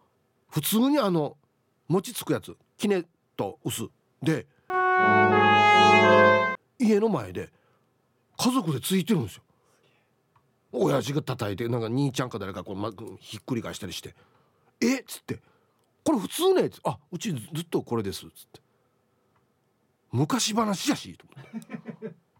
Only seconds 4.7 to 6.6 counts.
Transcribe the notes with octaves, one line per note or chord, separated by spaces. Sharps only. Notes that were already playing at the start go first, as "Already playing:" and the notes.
Already playing: F#4
G#2 F#3 A3
G#4
G#2 F#3 A3
C5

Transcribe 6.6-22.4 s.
家の前で家族でついてるんですよ。親父が叩いてなんか兄ちゃんか誰かこう、ま、ひっくり返したりして「え？っ?」つって「これ普通ね」つ。あうちずっとこれです」っつって。昔話やしと思って。